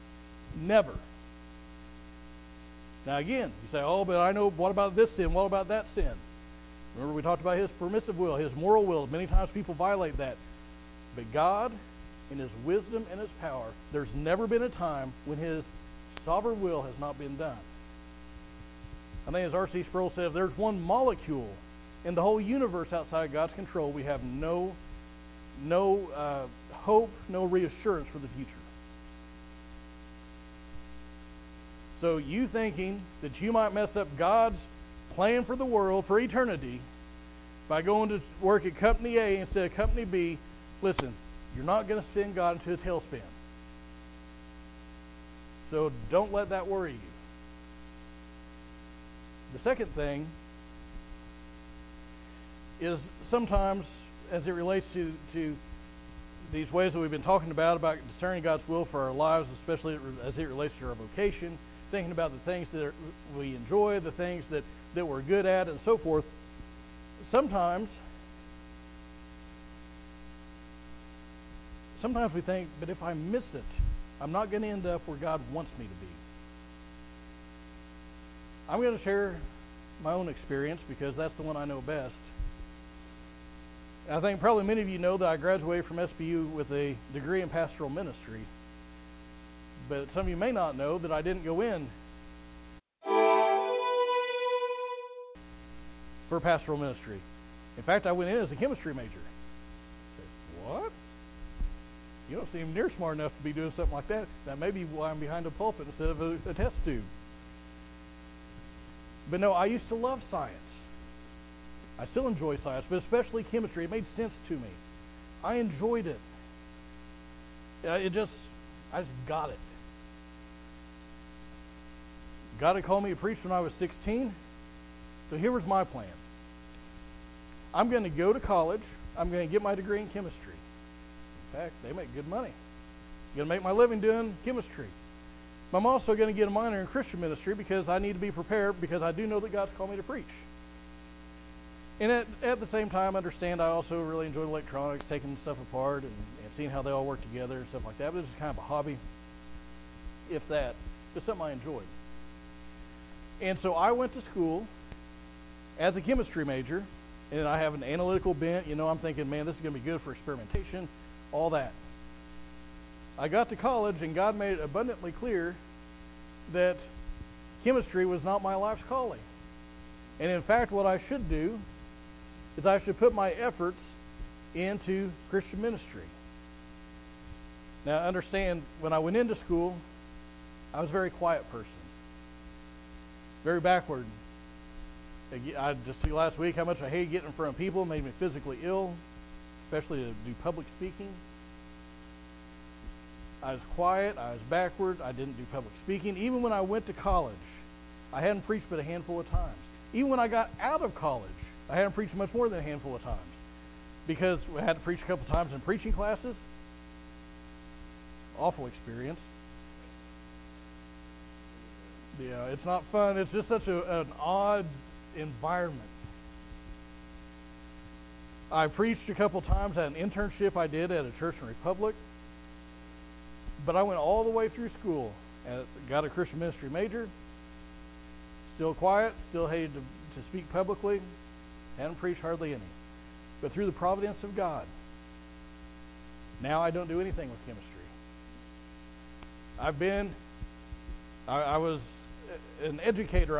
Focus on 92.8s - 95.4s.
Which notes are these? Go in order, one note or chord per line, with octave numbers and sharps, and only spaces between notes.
A3 E4 G4
B4